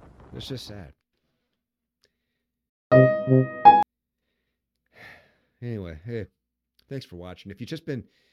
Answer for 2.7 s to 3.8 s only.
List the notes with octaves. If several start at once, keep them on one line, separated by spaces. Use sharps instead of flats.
C3 D#5
C3
G#5